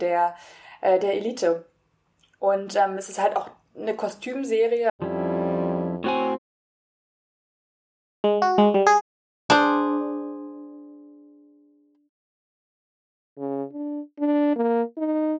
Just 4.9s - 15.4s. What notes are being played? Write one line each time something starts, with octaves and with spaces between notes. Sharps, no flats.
F2 F3 G3 C#4 E4
A2 C4 F#4 C#5 G#5
G#3
F#4
G#3
G3
G#4
D4 G#4 C5
C#3
D4
D4
A#3
D#4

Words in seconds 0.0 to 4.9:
der, äh, der Elite. Und ähm, es ist halt auch eine Kostümserie,